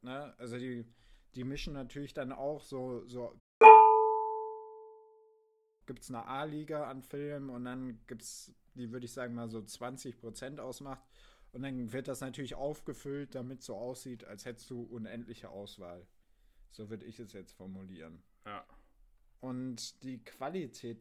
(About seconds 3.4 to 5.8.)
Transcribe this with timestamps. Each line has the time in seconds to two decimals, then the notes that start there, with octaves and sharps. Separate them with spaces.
3.61 A4 A5 B5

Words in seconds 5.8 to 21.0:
gibt es eine A-Liga an Filmen und dann gibt es, die würde ich sagen mal so 20 Prozent ausmacht. Und dann wird das natürlich aufgefüllt, damit so aussieht, als hättest du unendliche Auswahl. So würde ich es jetzt formulieren. Ja. Und die Qualität